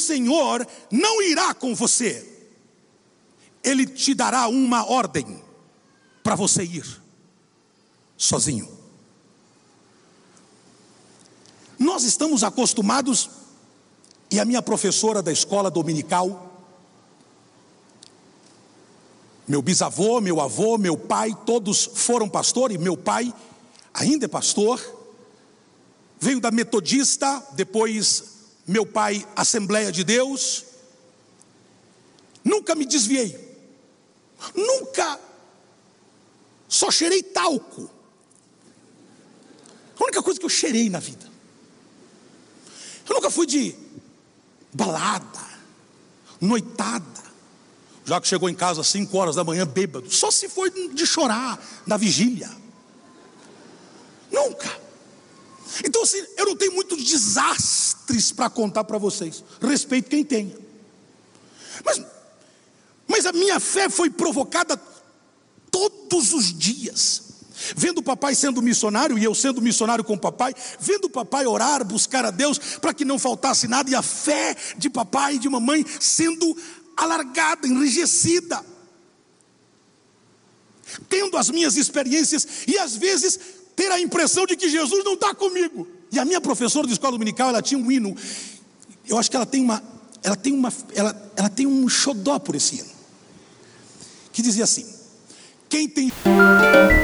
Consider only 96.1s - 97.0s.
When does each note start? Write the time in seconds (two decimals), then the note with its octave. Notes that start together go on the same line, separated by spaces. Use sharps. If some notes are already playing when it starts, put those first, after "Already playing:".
96.25 G3 F4
96.39 F6
96.59 A4 D5
96.73 D#4 C#5
96.90 D#1 B6